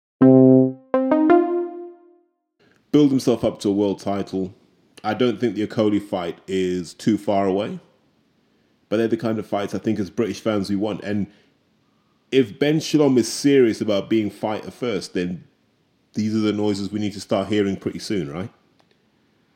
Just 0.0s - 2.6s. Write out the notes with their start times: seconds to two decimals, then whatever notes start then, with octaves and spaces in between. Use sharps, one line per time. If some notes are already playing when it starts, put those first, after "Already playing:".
0.21 C3 C4
0.94 C4
1.11 D#4
1.30 F4